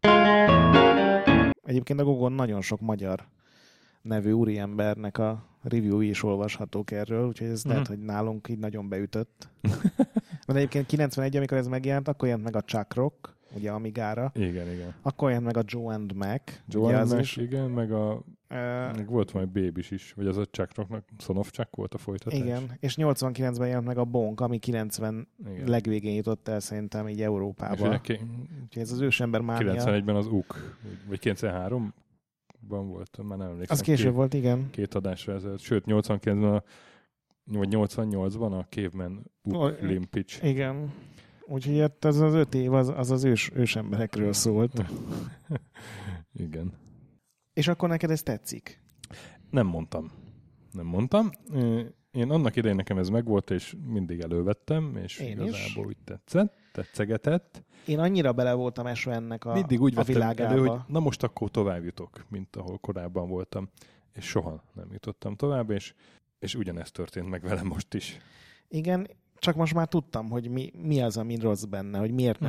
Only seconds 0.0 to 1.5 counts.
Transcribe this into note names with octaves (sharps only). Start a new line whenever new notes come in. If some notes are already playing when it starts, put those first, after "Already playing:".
G#3 F4
G#3
E2 A2 C#5
C#4 F#4 G#4 A#4 F5
G3
D#2 A2 C#4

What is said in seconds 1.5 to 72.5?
Egyébként a gogon nagyon sok magyar nevű úriembernek a review is olvashatók erről, úgyhogy ez Mhm. lehet, hogy nálunk így nagyon beütött. Mert egyébként 91, amikor ez megjelent, akkor jelent meg a Chuck Rock, ugye Amigára, igen, igen. akkor jelent meg a Joe and Mac, Joe az Mesh, is. igen, meg a meg volt majd Babys is, vagy az a Son of Chuck volt a folytatás. igen, és 89-ben jelent meg a Bonk, ami 90 igen. legvégén jutott el szerintem így Európába. ugye ki- Úgyhogy ez az ősember mánia. 91-ben az UK, vagy 93-ban volt, már nem emlékszem. Az később két, volt, igen. Két adásra ezelőtt. Sőt, 89-ben a, vagy 88-ban a Caveman UK Limpich. Igen. Úgyhogy ott az az öt év az az, az ős, ősemberekről szólt. Igen. És akkor neked ez tetszik? Nem mondtam. Nem mondtam. Én annak idején nekem ez megvolt, és mindig elővettem, és Én is. igazából úgy tetszett, tetszegetett. Én annyira bele voltam esve ennek a, mindig úgy a vettem világába. elő, hogy na most akkor tovább jutok, mint ahol korábban voltam. És soha nem jutottam tovább, és, és ugyanezt történt meg velem most is. Igen, csak most már tudtam, hogy mi, mi az, ami rossz benne, hogy miért nem